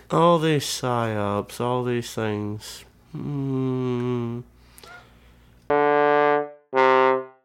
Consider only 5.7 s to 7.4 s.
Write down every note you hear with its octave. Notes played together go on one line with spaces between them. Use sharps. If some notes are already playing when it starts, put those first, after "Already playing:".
Already playing: D3
C3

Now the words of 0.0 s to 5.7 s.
all these psyops, all these things. Hmm.